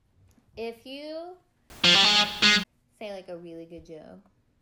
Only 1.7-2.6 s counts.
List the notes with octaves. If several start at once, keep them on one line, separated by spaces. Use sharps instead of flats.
F3
G3
G#3
G#3